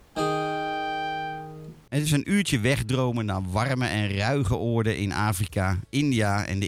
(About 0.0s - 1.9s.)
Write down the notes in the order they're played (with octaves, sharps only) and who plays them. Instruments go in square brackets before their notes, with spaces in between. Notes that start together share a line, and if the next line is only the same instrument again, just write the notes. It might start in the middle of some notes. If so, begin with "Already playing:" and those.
[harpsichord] D#3 G#4 [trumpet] G5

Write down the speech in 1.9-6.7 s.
Het is een uurtje wegdromen naar warme en ruige oorden in Afrika, India en de